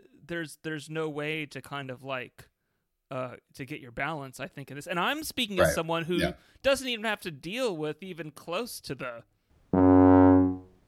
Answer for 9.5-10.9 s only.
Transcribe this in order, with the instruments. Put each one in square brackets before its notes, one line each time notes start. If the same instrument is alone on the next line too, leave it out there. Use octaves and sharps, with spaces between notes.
[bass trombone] F#2